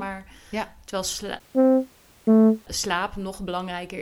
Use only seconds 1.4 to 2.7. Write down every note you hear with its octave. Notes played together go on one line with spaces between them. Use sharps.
C4
A3